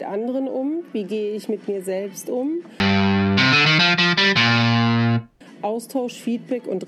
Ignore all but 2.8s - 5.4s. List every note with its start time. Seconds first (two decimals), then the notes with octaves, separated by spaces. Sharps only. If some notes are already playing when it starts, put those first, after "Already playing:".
Already playing: G2
3.38 C3
3.52 D3
3.66 D#3
3.79 F3
3.98 F3
4.18 G3
4.36 A#2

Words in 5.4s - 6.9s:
Austausch, Feedback und